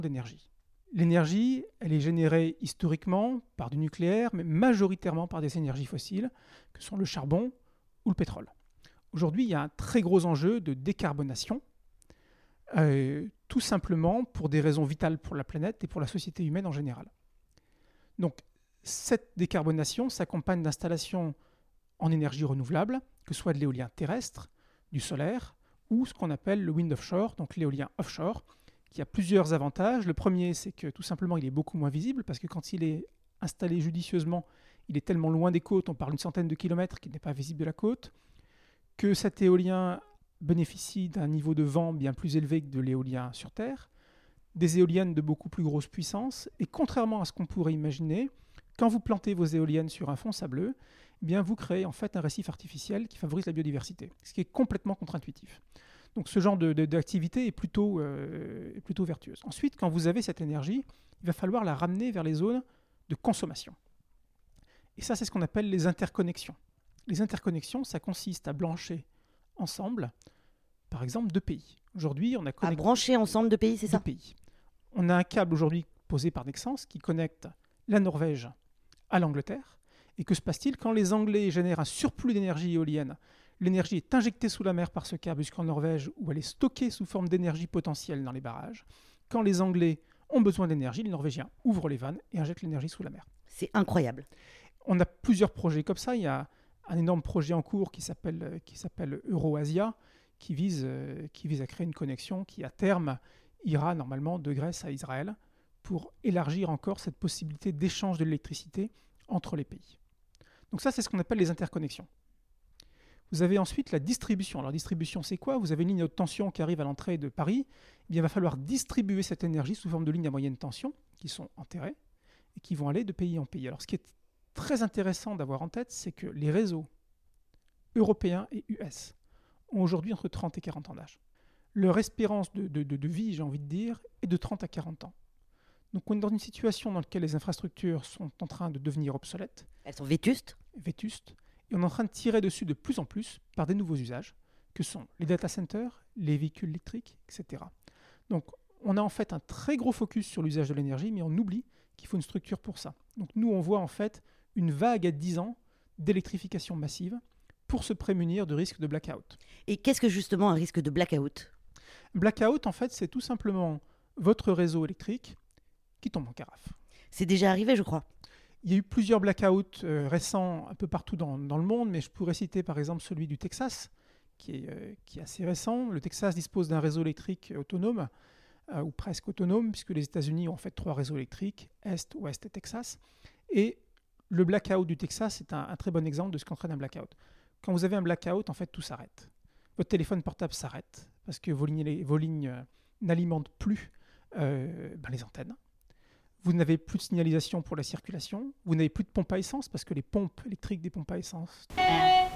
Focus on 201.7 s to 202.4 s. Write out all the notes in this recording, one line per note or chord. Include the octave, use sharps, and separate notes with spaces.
F#4
E3
F#4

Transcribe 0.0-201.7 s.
d'énergie. L'énergie, elle est générée historiquement par du nucléaire, mais majoritairement par des énergies fossiles, que sont le charbon ou le pétrole. Aujourd'hui, il y a un très gros enjeu de décarbonation, euh, tout simplement pour des raisons vitales pour la planète et pour la société humaine en général. Donc, cette décarbonation s'accompagne d'installations en énergie renouvelable, que ce soit de l'éolien terrestre, du solaire ou ce qu'on appelle le wind offshore, donc l'éolien offshore, qui a plusieurs avantages. Le premier, c'est que tout simplement, il est beaucoup moins visible parce que quand il est installé judicieusement, il est tellement loin des côtes, on parle d'une centaine de kilomètres, qu'il n'est pas visible de la côte, que cet éolien bénéficie d'un niveau de vent bien plus élevé que de l'éolien sur Terre, des éoliennes de beaucoup plus grosse puissance, et contrairement à ce qu'on pourrait imaginer, quand vous plantez vos éoliennes sur un fond sableux, eh bien vous créez en fait un récif artificiel qui favorise la biodiversité, ce qui est complètement contre-intuitif. Donc ce genre d'activité est, plutôt, euh, est plutôt vertueuse. Ensuite, quand vous avez cette énergie, il va falloir la ramener vers les zones de consommation. Et ça, c'est ce qu'on appelle les interconnexions. Les interconnexions, ça consiste à blancher ensemble, par exemple, deux pays. Aujourd'hui, on a connecté... À brancher ensemble deux pays, c'est ça? Pays. On a un câble aujourd'hui posé par Nexens qui connecte la Norvège à l'Angleterre. Et que se passe-t-il quand les Anglais génèrent un surplus d'énergie éolienne L'énergie est injectée sous la mer par ce câble jusqu'en Norvège, où elle est stockée sous forme d'énergie potentielle dans les barrages. Quand les Anglais ont besoin d'énergie, les Norvégiens ouvrent les vannes et injectent l'énergie sous la mer. C'est incroyable. On a plusieurs projets comme ça. Il y a un énorme projet en cours qui s'appelle qui s'appelle Euroasia, qui vise euh, qui vise à créer une connexion qui à terme ira normalement de Grèce à Israël pour élargir encore cette possibilité d'échange de l'électricité entre les pays. Donc ça c'est ce qu'on appelle les interconnexions. Vous avez ensuite la distribution. Alors distribution c'est quoi? Vous avez une ligne haute tension qui arrive à l'entrée de Paris, eh bien, il va falloir distribuer cette énergie sous forme de lignes à moyenne tension qui sont enterrées et qui vont aller de pays en pays. Alors ce qui est très intéressant d'avoir en tête, c'est que les réseaux européens et US ont aujourd'hui entre 30 et 40 ans d'âge. Leur espérance de, vie, j'ai envie de dire, est de 30 à 40 ans. Donc on est dans une situation dans laquelle les infrastructures sont en train de devenir obsolètes. Elles sont vétustes? Vétustes. Et on est en train de tirer dessus de plus en plus par des nouveaux usages, que sont les data centers, les véhicules électriques, etc. Donc on a en fait un très gros focus sur l'usage de l'énergie, mais on oublie qu'il faut une structure pour ça. Donc nous, on voit en fait une vague à 10 ans d'électrification massive pour se prémunir de risques de blackout. Et qu'est-ce que justement un risque de blackout? Blackout, en fait, c'est tout simplement votre réseau électrique qui tombe en carafe. C'est déjà arrivé, je crois. Il y a eu plusieurs blackouts euh, récents un peu partout dans, le monde, mais je pourrais citer par exemple celui du Texas, qui est, euh, assez récent. Le Texas dispose d'un réseau électrique autonome, euh, ou presque autonome, puisque les États-Unis ont en fait trois réseaux électriques, Est, Ouest et Texas. Et le blackout du Texas est un, très bon exemple de ce qu'entraîne un blackout. Quand vous avez un blackout, en fait, tout s'arrête. Votre téléphone portable s'arrête parce que vos lignes, n'alimentent plus ben, les antennes. Vous n'avez plus de signalisation pour la circulation. Vous n'avez plus de pompe à essence parce que les pompes électriques des pompes à essence